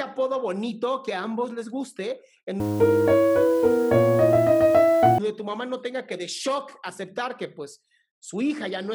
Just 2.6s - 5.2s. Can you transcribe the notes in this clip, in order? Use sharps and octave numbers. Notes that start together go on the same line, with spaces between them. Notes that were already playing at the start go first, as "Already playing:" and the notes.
Already playing: G#2
E4 A#4
E4 C#5
E4 B4
B3 A#4
A#2 C#5
E4 D#5
E5
E4 D#5
D#5
E4 E5
A#2 F#5